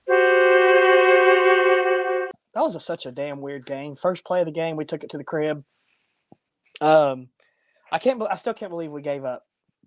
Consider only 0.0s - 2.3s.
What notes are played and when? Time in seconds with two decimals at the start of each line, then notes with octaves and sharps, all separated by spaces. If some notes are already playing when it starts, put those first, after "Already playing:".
0.07 F#4 G4 C5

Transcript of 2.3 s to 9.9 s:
that was a, such a damn weird game. First play of the game, we took it to the crib. Um, I can't. I still can't believe we gave up